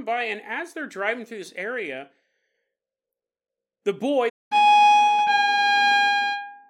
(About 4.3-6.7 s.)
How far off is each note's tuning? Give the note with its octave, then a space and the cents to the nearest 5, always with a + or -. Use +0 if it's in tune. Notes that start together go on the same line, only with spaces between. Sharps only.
G#5 +0
G#5 -40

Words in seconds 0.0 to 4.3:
by, and as they're driving through this area, the boy,